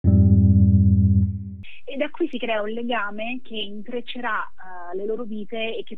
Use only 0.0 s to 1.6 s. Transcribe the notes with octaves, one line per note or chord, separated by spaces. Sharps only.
F2 G#2 G3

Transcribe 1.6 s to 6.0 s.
e da qui si crea un legame che intreccerà uh, le loro vite e che